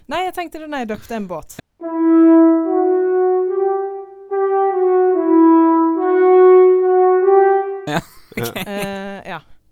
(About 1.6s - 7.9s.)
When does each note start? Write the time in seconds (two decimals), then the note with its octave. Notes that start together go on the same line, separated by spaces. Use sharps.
1.83 E4
2.66 F#4
3.49 G4
4.31 G4
4.73 F#4
5.14 E4
5.97 F#4
6.80 F#4
7.23 G4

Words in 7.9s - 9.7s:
Ja, Eh, ja.